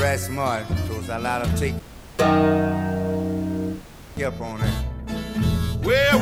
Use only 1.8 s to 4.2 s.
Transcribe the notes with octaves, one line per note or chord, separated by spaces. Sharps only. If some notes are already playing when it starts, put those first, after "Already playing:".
F#2 D#3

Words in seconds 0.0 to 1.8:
right smart, cause I let them take